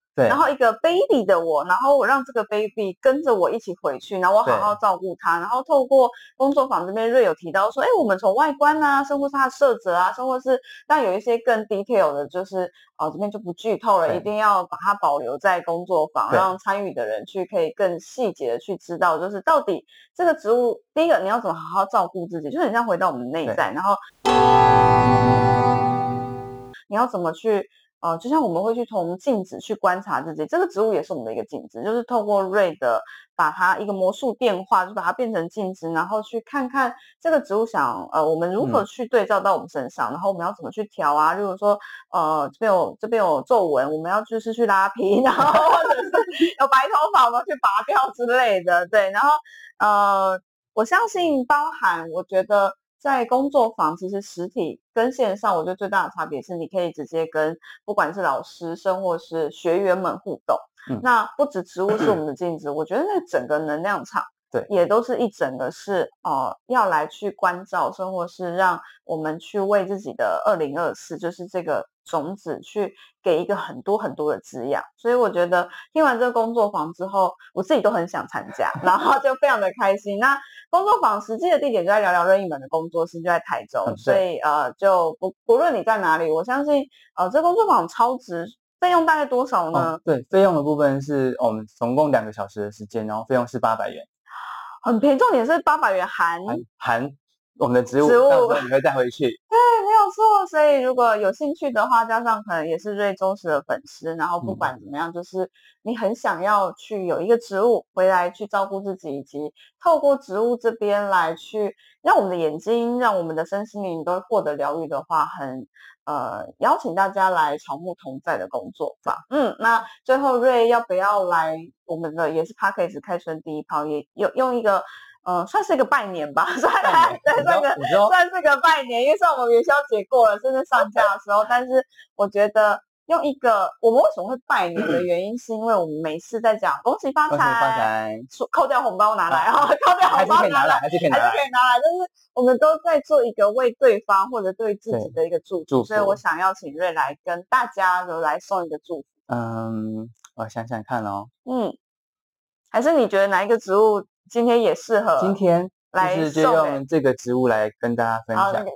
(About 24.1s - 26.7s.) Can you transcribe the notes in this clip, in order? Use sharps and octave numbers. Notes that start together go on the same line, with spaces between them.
A1 B2 B3 G4 A4 C#5